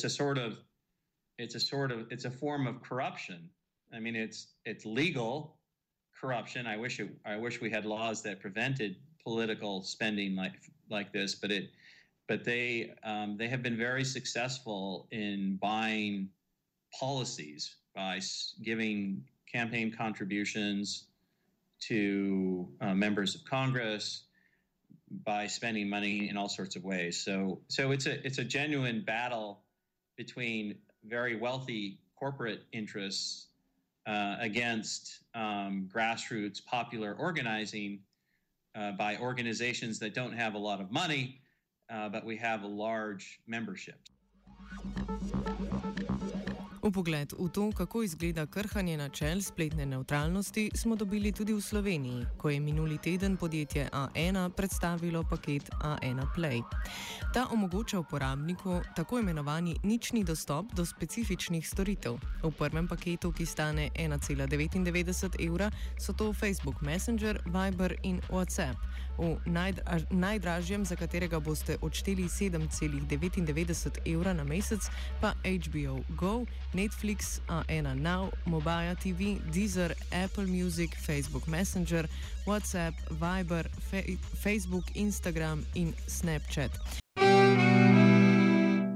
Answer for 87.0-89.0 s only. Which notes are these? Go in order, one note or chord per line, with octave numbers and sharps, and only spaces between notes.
B2 G3 G4
F#4
E4